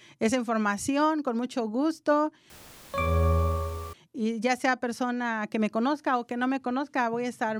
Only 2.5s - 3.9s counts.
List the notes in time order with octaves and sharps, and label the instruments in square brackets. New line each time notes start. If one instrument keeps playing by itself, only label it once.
[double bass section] E2 [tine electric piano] C#5 D6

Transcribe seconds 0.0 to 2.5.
esa información, con mucho gusto.